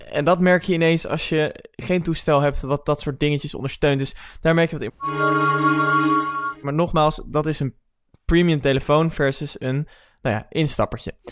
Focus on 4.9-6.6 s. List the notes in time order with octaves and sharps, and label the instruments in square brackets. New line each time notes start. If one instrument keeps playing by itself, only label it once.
[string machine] D3 D#4 G#4 [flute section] C#6 F6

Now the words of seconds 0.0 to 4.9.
En dat merk je ineens als je geen toestel hebt wat dat soort dingetjes ondersteunt. Dus daar merk je wat in.